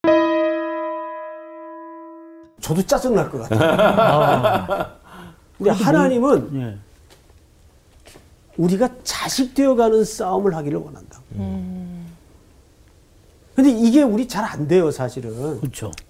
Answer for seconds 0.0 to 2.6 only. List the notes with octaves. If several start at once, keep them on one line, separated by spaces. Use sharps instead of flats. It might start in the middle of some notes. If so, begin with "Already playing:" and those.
E4 D#5